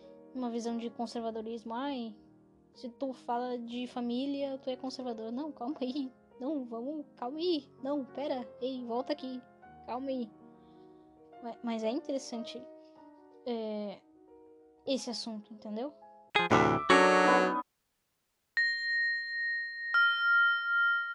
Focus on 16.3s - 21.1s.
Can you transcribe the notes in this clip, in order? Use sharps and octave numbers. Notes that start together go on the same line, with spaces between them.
F3 G#4
D2 A2 C3 E3 E5 D6
F#3 C#4 D4 F#4 A4 A#4
B3 D#4
A#6
F6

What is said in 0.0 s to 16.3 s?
uma visão de conservadorismo. Ai, se tu fala de família, tu é conservador. Não, calma aí. Não, vamos, calma aí. Não, pera, ei, volta aqui. Calma aí. Mas é interessante é, esse assunto, entendeu?